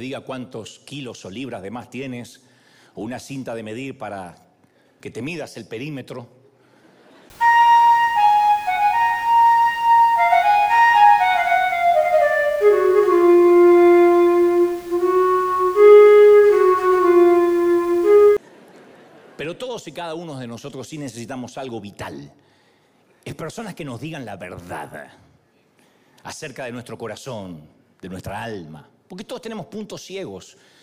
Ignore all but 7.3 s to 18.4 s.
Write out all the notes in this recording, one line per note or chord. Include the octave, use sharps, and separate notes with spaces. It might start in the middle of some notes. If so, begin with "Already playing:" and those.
A#5
G#5
F#5
G#5
A#5
F5
F#5
G#5
A#5
G#5
F#5
F5
F#5
F5
D#5
F5
D#5
D5
G#4
F#4
G#4
F#4
F4
F4
F#4
G#4
G#4
F#4
F#4
F#4
F4
G#4